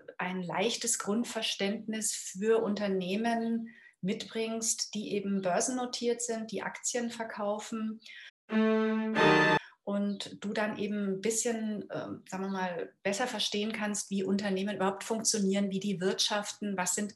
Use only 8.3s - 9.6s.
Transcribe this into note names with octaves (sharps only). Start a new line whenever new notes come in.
A3
D3 D#3 F#3 G4 D#5 A5